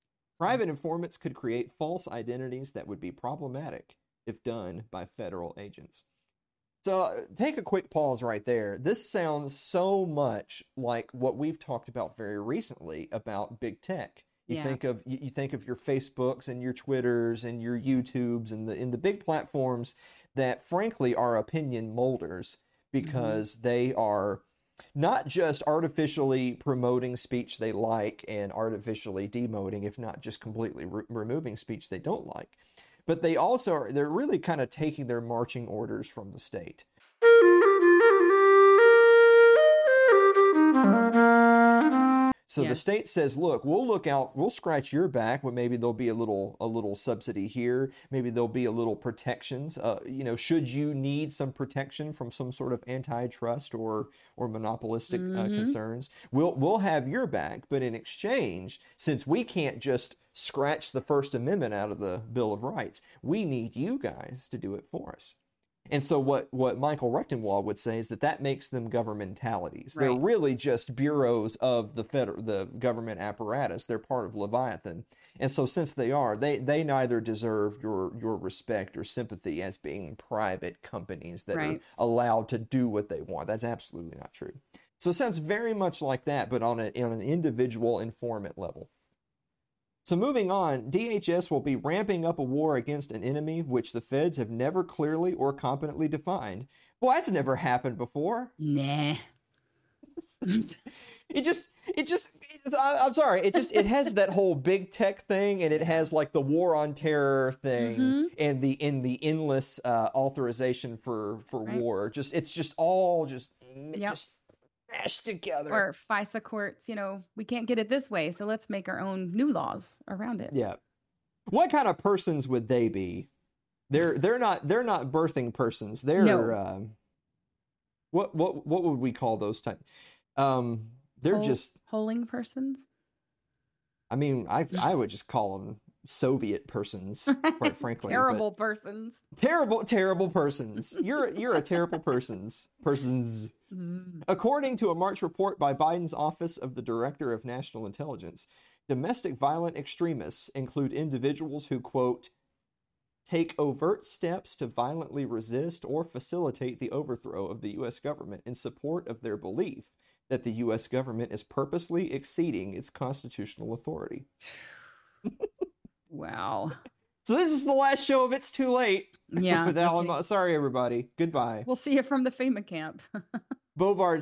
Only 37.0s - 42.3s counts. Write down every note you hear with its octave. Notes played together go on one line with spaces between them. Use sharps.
A#4
F4
A#4
G4
F4
A#4
G4
F4
G4
A#4
D#5
D#5
C5
A#4
G4
G4
D#4
C4
G3
A#3
A#3
D#4
C4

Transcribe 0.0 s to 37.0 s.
Private informants could create false identities that would be problematic if done by federal agents. So take a quick pause right there. This sounds so much like what we've talked about very recently about big tech. You Yeah. think of you, think of your Facebooks and your Twitters and your YouTubes and the in the big platforms that frankly are opinion molders mm-hmm. because they are not just artificially promoting speech they like and artificially demoting, if not just completely re- removing speech they don't like, but they also are, they're really kind of taking their marching orders from the state.